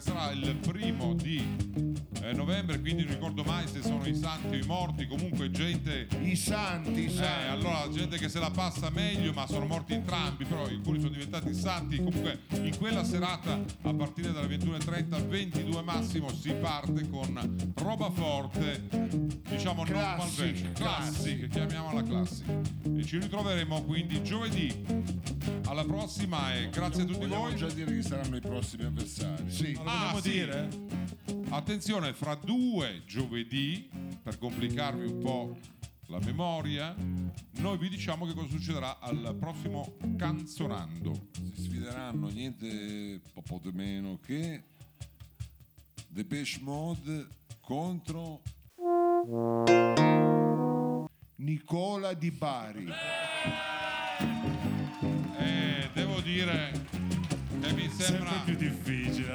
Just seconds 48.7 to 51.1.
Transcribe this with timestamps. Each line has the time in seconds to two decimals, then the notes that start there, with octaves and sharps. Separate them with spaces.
48.80 F4
49.26 A#2
49.67 F4 C5
49.97 D#3 A#3
50.56 B3